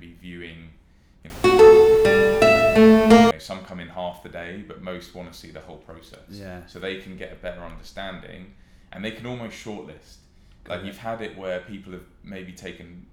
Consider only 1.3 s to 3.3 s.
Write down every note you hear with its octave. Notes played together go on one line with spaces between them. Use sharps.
F#4
A4
G3
E5
A3
A#3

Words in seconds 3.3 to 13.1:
know some come in half the day but most want to see the whole process Yeah. so they can get a better understanding and they can almost shortlist like you've had it where people have maybe taken